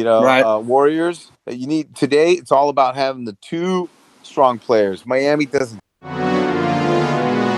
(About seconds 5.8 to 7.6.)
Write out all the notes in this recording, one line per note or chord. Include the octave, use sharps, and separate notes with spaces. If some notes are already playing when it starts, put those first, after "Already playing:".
F2 D3 F#3 B3 F#4
F#2 D3 F3 A#3 F4
D#2 D3 G#3 B3 F4
A#2 G#3 B3 F#4